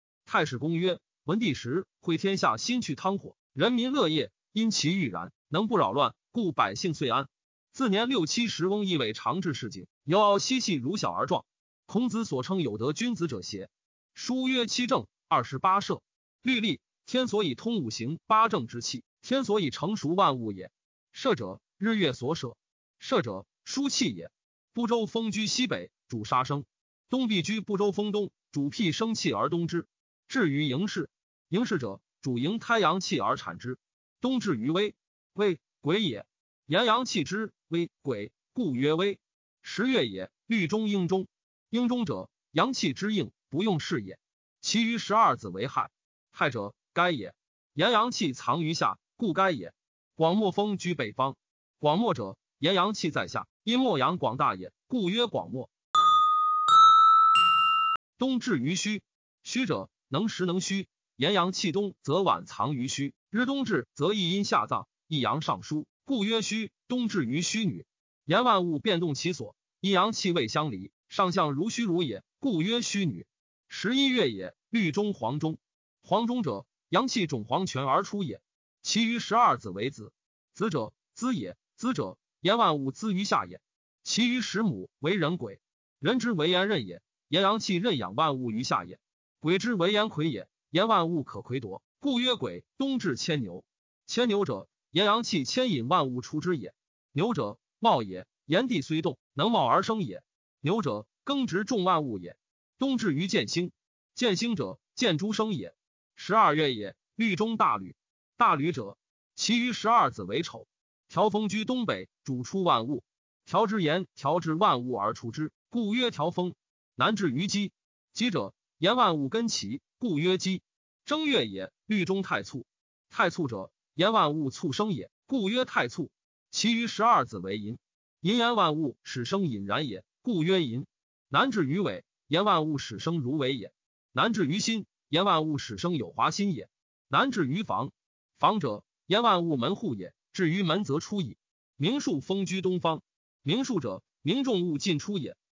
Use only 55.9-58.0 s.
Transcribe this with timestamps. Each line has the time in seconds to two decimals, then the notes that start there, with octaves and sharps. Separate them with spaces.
55.95 D#6
56.68 E6
57.35 F7